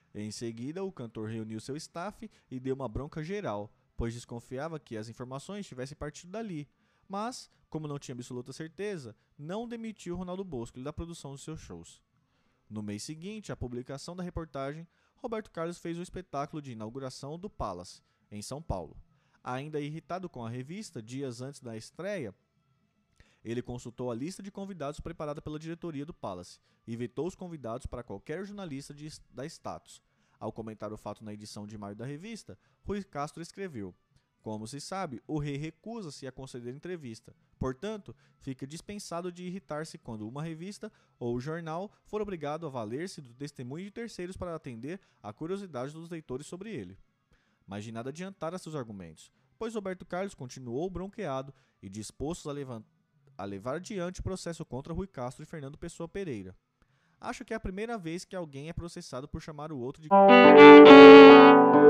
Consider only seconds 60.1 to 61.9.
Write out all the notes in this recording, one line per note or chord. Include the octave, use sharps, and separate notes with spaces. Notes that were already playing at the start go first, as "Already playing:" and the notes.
Already playing: G3
B3
D3
D4
D3 C#4
B3
D3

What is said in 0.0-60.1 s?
Em seguida, o cantor reuniu seu staff e deu uma bronca geral, pois desconfiava que as informações tivessem partido dali. Mas, como não tinha absoluta certeza, não demitiu Ronaldo Bosco da produção dos seus shows. No mês seguinte à publicação da reportagem, Roberto Carlos fez o espetáculo de inauguração do Palace, em São Paulo. Ainda irritado com a revista, dias antes da estreia, ele consultou a lista de convidados preparada pela diretoria do Palace e vetou os convidados para qualquer jornalista de, da Status. Ao comentar o fato na edição de maio da revista, Rui Castro escreveu: como se sabe, o rei recusa-se a conceder entrevista. Portanto, fica dispensado de irritar-se quando uma revista ou jornal for obrigado a valer-se do testemunho de terceiros para atender à curiosidade dos leitores sobre ele. Mas de nada adiantara seus argumentos, pois Roberto Carlos continuou bronqueado e disposto a, a levar adiante o processo contra Rui Castro e Fernando Pessoa Pereira. Acho que é a primeira vez que alguém é processado por chamar o outro de